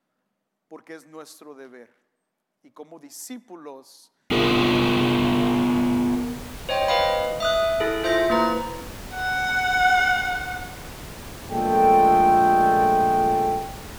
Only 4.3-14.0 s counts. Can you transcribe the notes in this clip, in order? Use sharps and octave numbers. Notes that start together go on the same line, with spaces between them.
B3 F4 G#4 A#4
C5 C#5 D#5 G5
B4 D#5 F5 B5
E5 D#6 F#6
E4 G#4 A4
F4 C5 E5 G6 A#6
A#3 E4 B4 A#5
F#5
A#1 A#2 G#3 A3 A4 G5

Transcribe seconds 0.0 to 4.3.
porque es nuestro deber. Y como discípulos